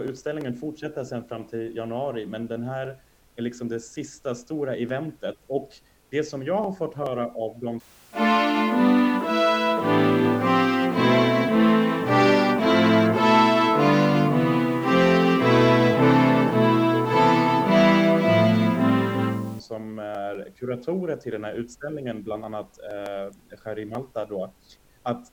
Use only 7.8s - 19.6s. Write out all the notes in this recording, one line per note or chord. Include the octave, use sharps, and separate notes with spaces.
A3 D4 F4 A4
G3 B3 D4
A3 E4 B4 E5
A2 E3 B3 D4 G4
F3 C4 G4
B2 A3 C4 E4
E3 A3 C4
B2 G3 D4 G4
A2 F3 A3 C4 E4
B2 A3 E4 A4 E5
D3 G3 B3 F4
C3 E3 B3
F3 A3 C4 G4
B2 A3 E4 B4 E5
C3 E3 A3 D4 A4
B2 A3 E4
C3 E3 B3 E4 A4
E3 G3 B3 E4
A2 F3 B3 E4
A2 G3 C4